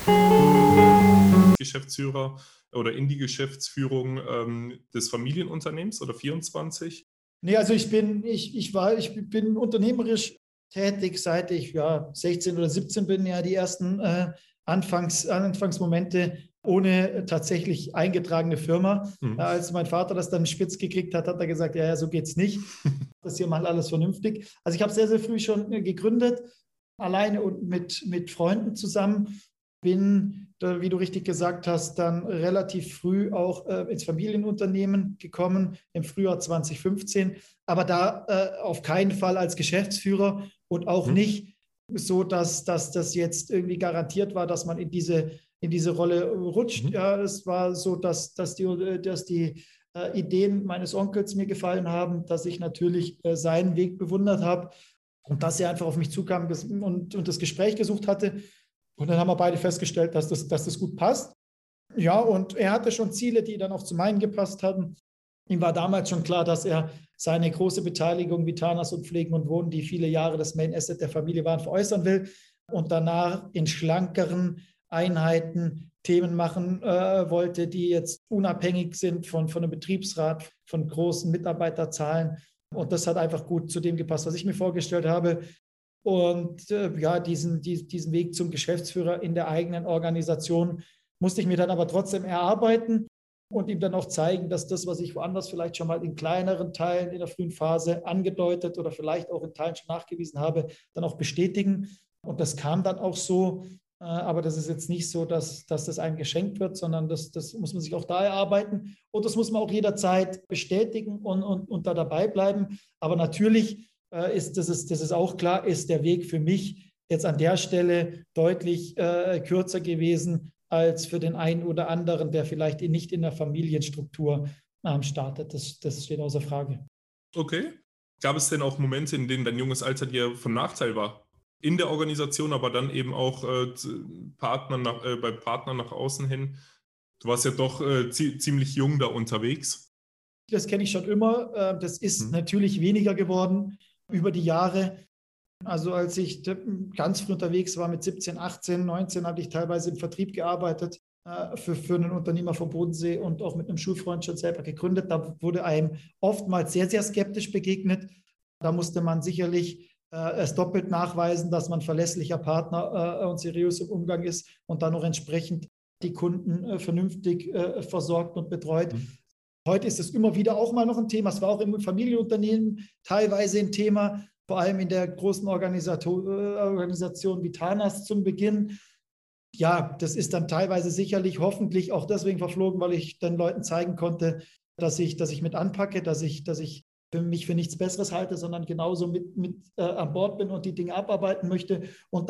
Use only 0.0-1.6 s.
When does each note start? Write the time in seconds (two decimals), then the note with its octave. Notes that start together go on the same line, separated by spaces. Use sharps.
0.07 F#3 G#4
0.31 A4
0.39 D3
0.55 G#4
0.70 G2
0.77 G#4
1.00 G2
1.32 F#3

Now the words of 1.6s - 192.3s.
Geschäftsführer oder in die Geschäftsführung ähm, des Familienunternehmens oder 24. Nee, also ich bin, ich, ich war, ich bin unternehmerisch tätig, seit ich ja 16 oder 17 bin, ja die ersten äh, Anfangs, Anfangsmomente ohne tatsächlich eingetragene Firma. Mhm. Als mein Vater das dann spitz gekriegt hat, hat er gesagt, ja, ja, so geht's nicht. das hier mal alles vernünftig. Also ich habe sehr, sehr früh schon äh, gegründet, alleine und mit, mit Freunden zusammen. Bin wie du richtig gesagt hast, dann relativ früh auch äh, ins Familienunternehmen gekommen, im Frühjahr 2015, aber da äh, auf keinen Fall als Geschäftsführer und auch mhm. nicht so, dass, dass das jetzt irgendwie garantiert war, dass man in diese, in diese Rolle rutscht. Mhm. Ja, es war so, dass, dass die, dass die äh, Ideen meines Onkels mir gefallen haben, dass ich natürlich äh, seinen Weg bewundert habe und dass er einfach auf mich zukam und, und das Gespräch gesucht hatte. Und dann haben wir beide festgestellt, dass das, dass das gut passt. Ja, und er hatte schon Ziele, die dann auch zu meinen gepasst hatten. Ihm war damals schon klar, dass er seine große Beteiligung Vitanas und Pflegen und Wohnen, die viele Jahre das Main Asset der Familie waren, veräußern will und danach in schlankeren Einheiten Themen machen äh, wollte, die jetzt unabhängig sind von, von einem Betriebsrat, von großen Mitarbeiterzahlen. Und das hat einfach gut zu dem gepasst, was ich mir vorgestellt habe. Und äh, ja, diesen, die, diesen Weg zum Geschäftsführer in der eigenen Organisation musste ich mir dann aber trotzdem erarbeiten und ihm dann auch zeigen, dass das, was ich woanders vielleicht schon mal in kleineren Teilen in der frühen Phase angedeutet oder vielleicht auch in Teilen schon nachgewiesen habe, dann auch bestätigen. Und das kam dann auch so. Äh, aber das ist jetzt nicht so, dass, dass das einem geschenkt wird, sondern das, das muss man sich auch da erarbeiten. Und das muss man auch jederzeit bestätigen und, und, und da dabei bleiben. Aber natürlich äh, ist, das ist, das ist auch klar, ist der Weg für mich jetzt an der Stelle deutlich äh, kürzer gewesen als für den einen oder anderen, der vielleicht nicht in der Familienstruktur ähm, startet. Das, das steht außer Frage. Okay. Gab es denn auch Momente, in denen dein junges Alter dir von Nachteil war? In der Organisation, aber dann eben auch äh, Partner nach, äh, bei Partnern nach außen hin. Du warst ja doch äh, ziemlich jung da unterwegs. Das kenne ich schon immer. Äh, das ist hm. natürlich weniger geworden über die Jahre. Also als ich ganz früh unterwegs war mit 17, 18, 19, habe ich teilweise im Vertrieb gearbeitet äh, für, für einen Unternehmer vom Bodensee und auch mit einem Schulfreund schon selber gegründet. Da wurde einem oftmals sehr, sehr skeptisch begegnet. Da musste man sicherlich äh, es doppelt nachweisen, dass man verlässlicher Partner äh, und seriös im Umgang ist und dann noch entsprechend die Kunden äh, vernünftig äh, versorgt und betreut. Mhm. Heute ist es immer wieder auch mal noch ein Thema. Es war auch im Familienunternehmen teilweise ein Thema, vor allem in der großen Organisation, äh, Organisation Vitanas zum Beginn. Ja, das ist dann teilweise sicherlich hoffentlich auch deswegen verflogen, weil ich den Leuten zeigen konnte, dass ich, dass ich mit anpacke, dass ich, dass ich für mich für nichts Besseres halte, sondern genauso mit, mit äh, an Bord bin und die Dinge abarbeiten möchte und